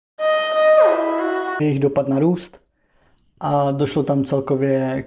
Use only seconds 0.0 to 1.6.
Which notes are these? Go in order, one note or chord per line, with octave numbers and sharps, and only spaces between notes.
D#5
D#5
E4
F#4